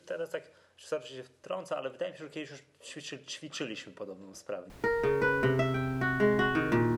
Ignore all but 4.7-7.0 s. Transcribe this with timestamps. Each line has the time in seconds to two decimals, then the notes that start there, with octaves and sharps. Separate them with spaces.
4.84 A#4
5.03 C#3
5.22 B4
5.43 C3
5.59 E5
5.74 G5
6.01 F#4
6.20 G#3
6.39 F#4
6.55 D#3
6.72 A#2